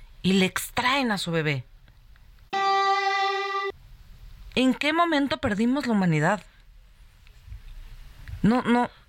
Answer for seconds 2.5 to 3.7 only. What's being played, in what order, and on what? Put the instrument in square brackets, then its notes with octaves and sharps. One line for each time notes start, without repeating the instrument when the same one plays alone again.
[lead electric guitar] G4